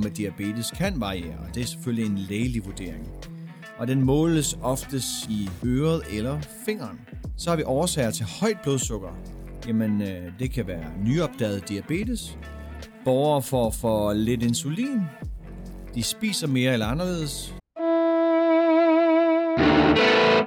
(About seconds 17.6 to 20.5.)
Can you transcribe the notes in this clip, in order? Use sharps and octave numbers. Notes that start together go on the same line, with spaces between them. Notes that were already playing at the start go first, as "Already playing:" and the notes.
E4
D#2 D3
A3 B3